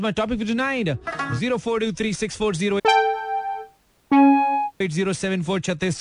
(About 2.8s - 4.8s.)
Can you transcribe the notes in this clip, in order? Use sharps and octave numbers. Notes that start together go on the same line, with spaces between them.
A4 G5
C#4 G#5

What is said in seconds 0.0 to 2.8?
my topic zero four two three six four zero